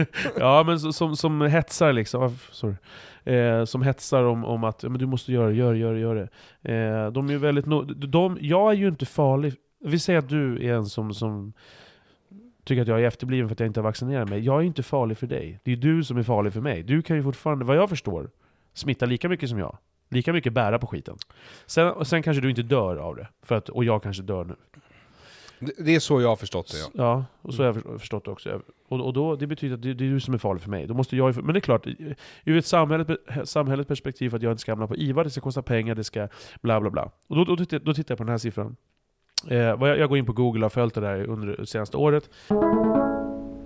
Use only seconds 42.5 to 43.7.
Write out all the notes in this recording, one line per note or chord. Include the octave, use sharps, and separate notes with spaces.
G#3
E4
A3
A3
C#4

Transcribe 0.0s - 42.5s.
Ja, men så- som, som hetsar liksom, ah, sorry. Eh, som hetsar om, om att men du måste göra det, gör gör det, gör det. Eh, de är väldigt no de, Jag är ju inte farlig. Vi säger att du är en som, som tycker att jag är efterbliven för att jag inte har vaccinerat mig. Jag är ju inte farlig för dig. Det är du som är farlig för mig. Du kan ju fortfarande, vad jag förstår, smitta lika mycket som jag. Lika mycket bära på skiten. Sen, sen kanske du inte dör av det. För att, och jag kanske dör nu. Det, det är så jag har förstått det, ja. Ja, och så har jag för- förstått det också. Och, och då, det betyder att det, det är du som är farlig för mig. Då måste jag, men det är klart, ur ett samhället, samhället perspektiv att jag inte ska hamna på IVA, det ska kosta pengar, det ska bla bla bla. Och då, då, tittar, då tittar jag på den här siffran. Eh, jag, går in på Google och har följt det där under det senaste året.